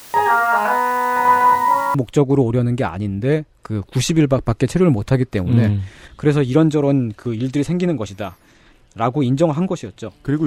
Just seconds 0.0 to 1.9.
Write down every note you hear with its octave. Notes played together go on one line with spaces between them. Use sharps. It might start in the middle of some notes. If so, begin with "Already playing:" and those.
G#4 A#5
A#3
A#3
G#3
B3
A#5
B5
A#5
B5
A#5
C#4 A#5